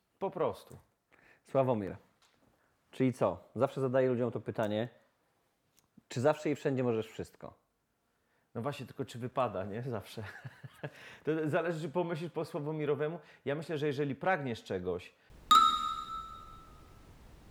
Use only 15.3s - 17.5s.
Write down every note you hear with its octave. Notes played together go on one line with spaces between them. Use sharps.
D#6 E6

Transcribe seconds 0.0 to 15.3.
po prostu. Sławomir, czyli co? Zawsze zadaję ludziom to pytanie, czy zawsze i wszędzie możesz wszystko? No właśnie, tylko czy wypada, nie? Zawsze. to zależy, czy pomyślisz po Sławomirowemu. Ja myślę, że jeżeli pragniesz czegoś,